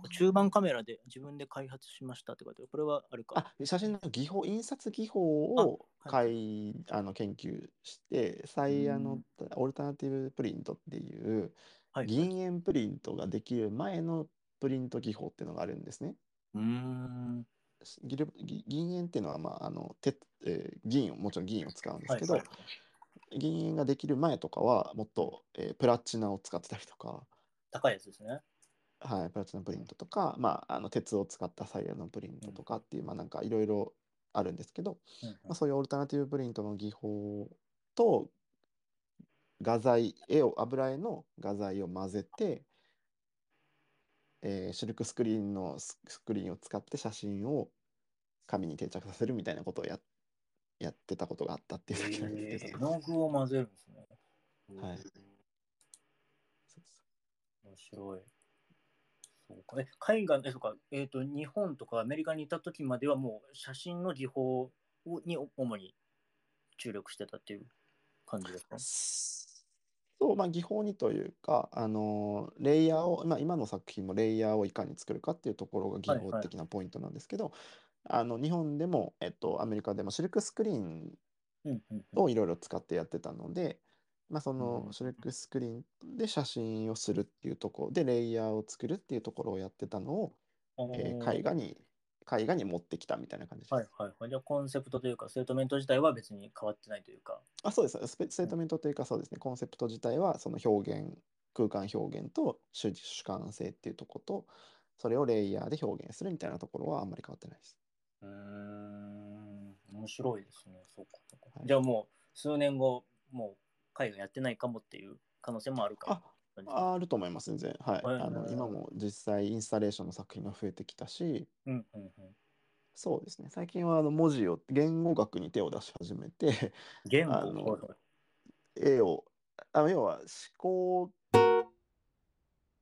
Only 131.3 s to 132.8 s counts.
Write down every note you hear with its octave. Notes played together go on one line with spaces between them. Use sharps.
F#4 A#4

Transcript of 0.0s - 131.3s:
中盤カメラで自分で開発しましたって書いてある。これはあれか。あ、写真の技法、印刷技法をあは解あの研究して、サイアのオルタナティブプリントっていうはい、はい。銀塩プリントができる前のプリント技法っていうのがあるんですね。うーん。銀塩っていうのは、まあ、あの鉄えー銀をもちろん銀を使うんですけど、はい銀塩ができる前とかはもっと、えープラチナを使ってたりとか、高いやつですね。はい、プラチナプリントとか、まあ、あの鉄を使ったサイヤのプリントとかっていう、まあ、なんかいろいろあるんですけど、うんうん。まあ、そういうオルタナティブプリントの技法と画材絵を油絵の画材を混ぜて、えーシルクスクリーンのススクリーンを使って写真を紙に定着させるみたいなことをややってたことがあったっていうだけなんですけ絵ど、の具を混ぜるんですね。はいうんそうそ面白い。そうか。え、海外、え、そうか、えっ、と、日本とかアメリカにいた時まではもう写真の技法をに主に注力してたっていう感じですか？うそう、まあ、技法にというか、あのレイヤーを、まあ、今の作品もレイヤーをいかに作るかっていうところが技法的なポイントなんですけど、あの日本でも、えっと、アメリカでもシルクスクリーン。をいろいろ使ってやってたので、まあ、そうんのシルクスクリーンで写真をするっていうところでレイヤーを作るっていうところをやってたのを、あえーー絵画に絵画に持ってきたみたいな感じです。はいはいはい。じゃあコンセプトというか、ステートメント自体は別に変わってないというか。あ、そうです。スペステートメントというか、そうですね。コンセプト自体は、その表現、空間表現と主主観性っていうところと、それをレイヤーで表現するみたいなところはあんまり変わってないです。うーん、面白いですね。そうかじゃあもう数年後、もう絵画やってないかもっていう可能性もあるかあ、も。あると思います、全然。はい。はいあの、今も実際インスタレーションの作品が増えてきたし、うんうんうん。そうですね。最近はあの文字を、言語学に手を出し始めて、言語？あの絵を、あ要は思考っ